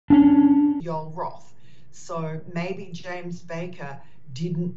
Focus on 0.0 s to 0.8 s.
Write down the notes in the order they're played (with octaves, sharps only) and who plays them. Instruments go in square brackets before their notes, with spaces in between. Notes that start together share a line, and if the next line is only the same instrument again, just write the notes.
[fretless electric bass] C#4 D4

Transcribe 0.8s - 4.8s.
Yoel Roth. So maybe James Baker didn't